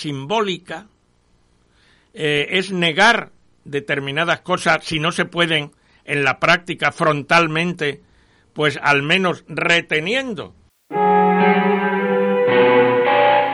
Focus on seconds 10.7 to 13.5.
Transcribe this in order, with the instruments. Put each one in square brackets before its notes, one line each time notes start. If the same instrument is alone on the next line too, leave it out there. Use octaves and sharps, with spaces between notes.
[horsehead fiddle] F#3 G#4
[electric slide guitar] G3
[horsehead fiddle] B4
[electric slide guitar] B2 C4 F#4
C5 D5 G#5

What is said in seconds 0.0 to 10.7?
simbólica, eh, es negar determinadas cosas si no se pueden en la práctica frontalmente, pues al menos reteniendo